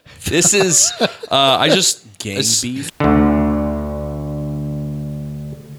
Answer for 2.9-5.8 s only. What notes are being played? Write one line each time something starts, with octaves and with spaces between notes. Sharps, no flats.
D2 D3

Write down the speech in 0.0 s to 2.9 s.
This is. Uh, I just Gang Beasts?